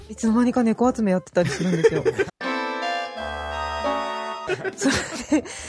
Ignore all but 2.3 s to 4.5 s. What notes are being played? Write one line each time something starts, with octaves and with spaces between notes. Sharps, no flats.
B3 C4 E4 A4 D5 G6 A6
F5 G#5
D2 E5 G6
A#5 D#6
A3 C#4 F#4 D5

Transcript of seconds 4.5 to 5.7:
それで、